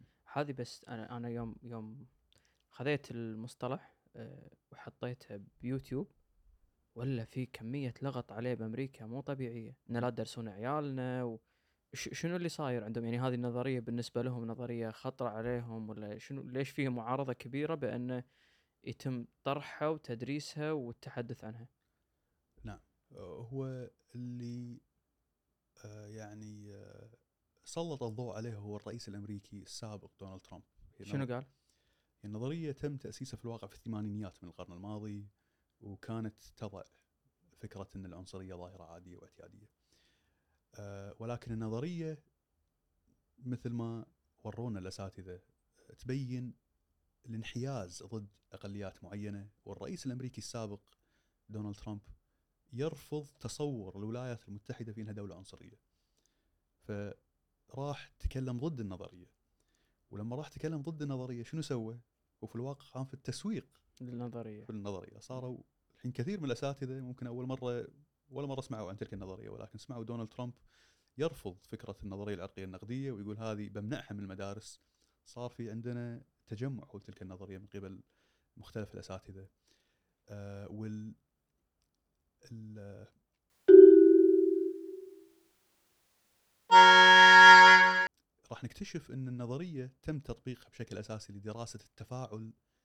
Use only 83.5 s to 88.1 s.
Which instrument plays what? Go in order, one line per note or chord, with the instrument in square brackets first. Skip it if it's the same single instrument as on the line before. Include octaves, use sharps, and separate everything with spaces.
[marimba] E4 F#4 G4
[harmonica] F#3 A#4